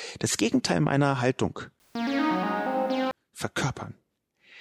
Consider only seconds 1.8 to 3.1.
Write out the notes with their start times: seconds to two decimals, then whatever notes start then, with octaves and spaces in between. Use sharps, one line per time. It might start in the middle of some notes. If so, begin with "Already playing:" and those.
1.95 A#3
2.07 C#4
2.19 D#4
2.31 F#3
2.43 G#3
2.66 C4
2.90 C4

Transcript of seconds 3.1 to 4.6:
verkörpern,